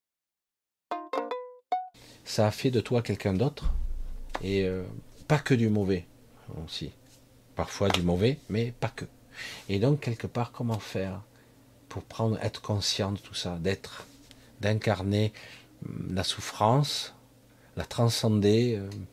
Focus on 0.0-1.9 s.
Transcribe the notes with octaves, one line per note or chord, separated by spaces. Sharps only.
D#4 F4
A#3 D4 C5
B4
F#5